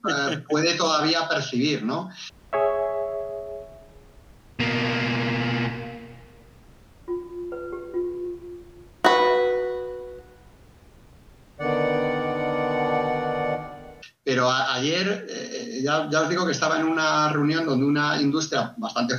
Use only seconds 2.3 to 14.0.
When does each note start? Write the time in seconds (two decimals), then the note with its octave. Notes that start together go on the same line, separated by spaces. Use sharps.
2.53 G#4 C#5 E5
4.60 B2 A#3
7.08 F4
7.52 B4
7.72 G4
7.94 F4
9.04 F#4 B4
11.60 B2 D3 D#3 D5 F#5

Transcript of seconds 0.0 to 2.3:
Eh, puede todavía percibir, ¿no?